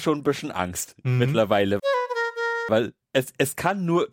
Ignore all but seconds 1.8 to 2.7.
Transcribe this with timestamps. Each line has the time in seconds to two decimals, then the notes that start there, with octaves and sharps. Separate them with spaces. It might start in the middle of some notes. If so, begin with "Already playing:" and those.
1.83 C#5
1.94 B4
2.09 B4
2.14 A#4
2.36 A#4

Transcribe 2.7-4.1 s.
weil es, es kann nur